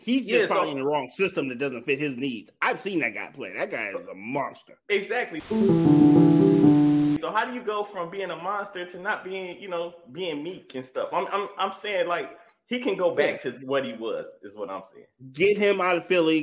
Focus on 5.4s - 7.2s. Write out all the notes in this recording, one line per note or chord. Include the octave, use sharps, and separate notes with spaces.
A3
G3
E3
D3
D3
E3
G3
D3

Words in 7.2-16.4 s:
So how do you go from being a monster to not being, you know, being meek and stuff? I'm I'm I'm saying like he can go back to what he was, is what I'm saying. Get him out of Philly.